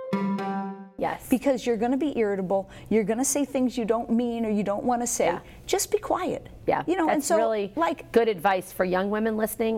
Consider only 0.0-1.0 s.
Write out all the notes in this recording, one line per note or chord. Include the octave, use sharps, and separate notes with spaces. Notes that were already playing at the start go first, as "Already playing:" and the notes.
Already playing: C5
G3
G3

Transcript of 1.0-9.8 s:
Yes. Because you're going to be irritable. You're going to say things you don't mean or you don't want to say. Yeah. Just be quiet. Yeah, You know, that's and so really like good advice for young women listening.